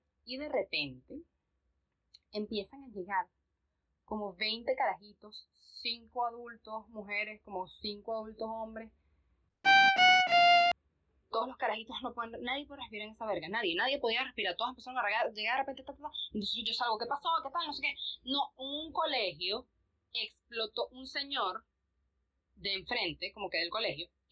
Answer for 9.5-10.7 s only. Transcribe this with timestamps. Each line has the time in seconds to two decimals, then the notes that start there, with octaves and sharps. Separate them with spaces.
9.66 G5
9.98 F#5
10.29 F5